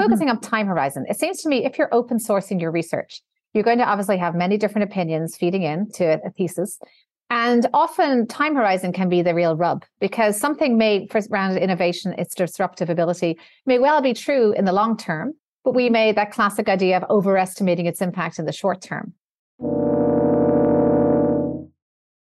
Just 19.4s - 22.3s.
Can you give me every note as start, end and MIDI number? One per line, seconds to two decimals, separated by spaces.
19.62 21.61 41
19.62 21.61 49
19.62 21.61 58
19.62 21.61 59
19.62 21.61 62
19.62 21.61 63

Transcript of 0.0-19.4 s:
focusing on time horizon, it seems to me if you're open sourcing your research, you're going to obviously have many different opinions feeding into a thesis. And often time horizon can be the real rub because something may, for around innovation, its disruptive ability may well be true in the long term, but we made that classic idea of overestimating its impact in the short term.